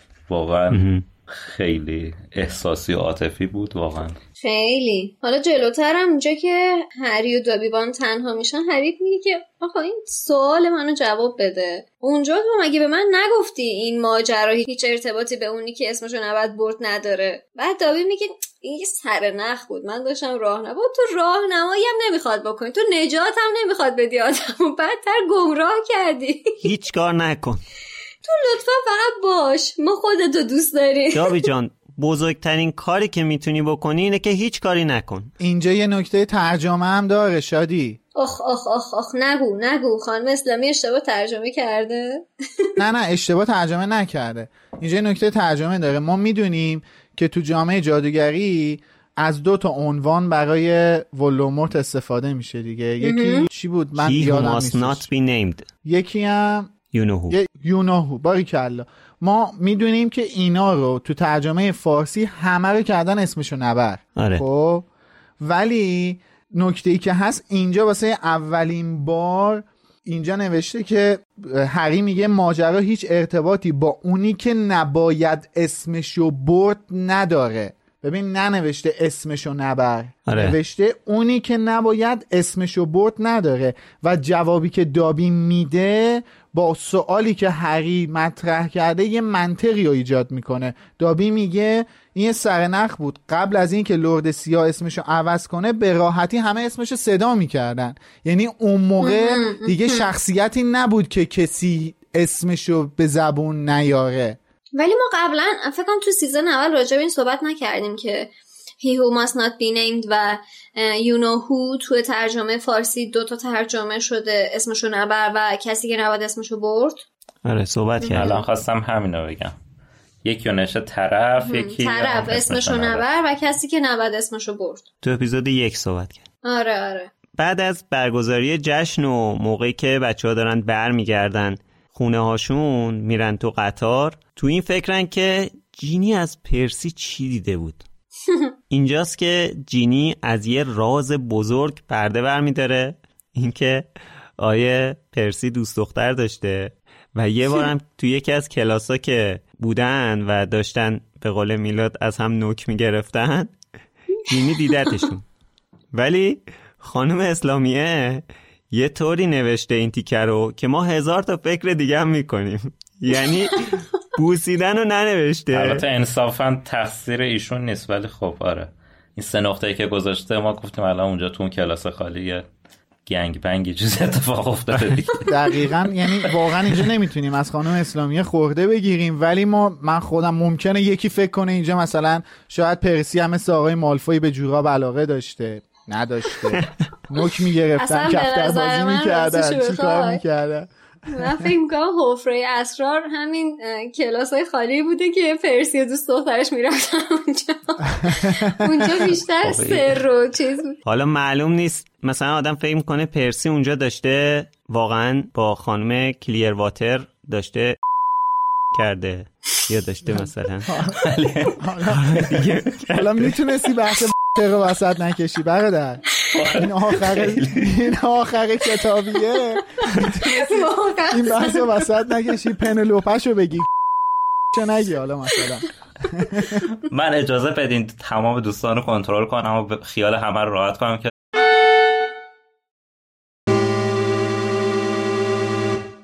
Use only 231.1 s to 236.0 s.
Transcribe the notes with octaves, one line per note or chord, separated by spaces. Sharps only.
A4 F#5
A2 G#3 G4